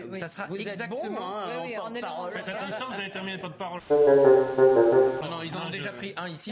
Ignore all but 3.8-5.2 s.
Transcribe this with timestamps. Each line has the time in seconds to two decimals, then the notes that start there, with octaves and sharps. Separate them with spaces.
3.90 D3
4.06 C#3
4.24 C3
4.58 C3
4.75 A#2
4.92 C3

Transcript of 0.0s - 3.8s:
Ça sera exactement. Faites attention, vous allez terminer pas de parole.